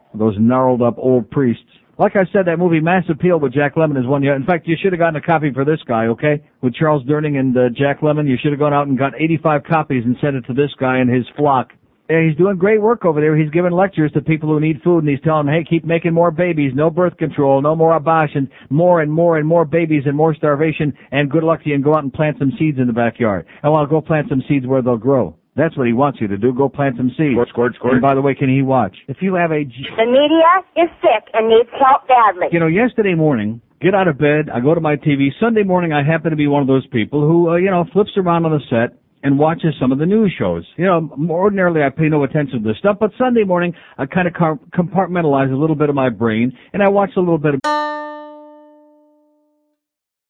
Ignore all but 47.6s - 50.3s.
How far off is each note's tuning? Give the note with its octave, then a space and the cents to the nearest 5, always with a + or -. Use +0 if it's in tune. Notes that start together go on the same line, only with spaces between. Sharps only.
D4 +30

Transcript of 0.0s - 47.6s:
Those gnarled up old priests. Like I said, that movie Mass Appeal with Jack Lemmon is one. You, in fact, you should have gotten a copy for this guy, okay? With Charles Durning and uh, Jack Lemmon, you should have gone out and got 85 copies and sent it to this guy and his flock. Yeah, he's doing great work over there. He's giving lectures to people who need food, and he's telling them, hey, keep making more babies, no birth control, no more abortions, more and more and more babies and more starvation, and good luck to you, and go out and plant some seeds in the backyard. I want to go plant some seeds where they'll grow. That's what he wants you to do. Go plant some seeds. Squirt, squirt, squirt. And by the way, can he watch? If you have a G- The media is sick and needs help badly. you know, yesterday morning, get out of bed, I go to my TV. Sunday morning, I happen to be one of those people who, uh, you know, flips around on the set and watches some of the news shows. You know, ordinarily I pay no attention to this stuff, but Sunday morning I kind of compartmentalize a little bit of my brain, and I watch a little bit of